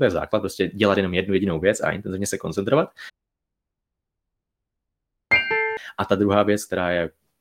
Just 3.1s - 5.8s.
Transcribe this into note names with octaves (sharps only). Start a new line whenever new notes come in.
G6 C7 D7 F7
A4